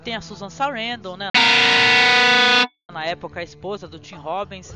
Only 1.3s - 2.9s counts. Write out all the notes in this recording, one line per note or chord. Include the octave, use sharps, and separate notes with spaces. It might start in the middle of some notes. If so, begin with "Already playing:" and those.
B3 A#4